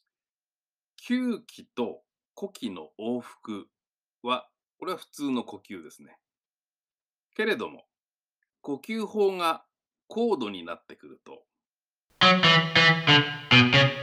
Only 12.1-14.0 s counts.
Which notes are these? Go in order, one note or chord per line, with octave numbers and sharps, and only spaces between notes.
F#3
E3
E3
D3
B2
C#3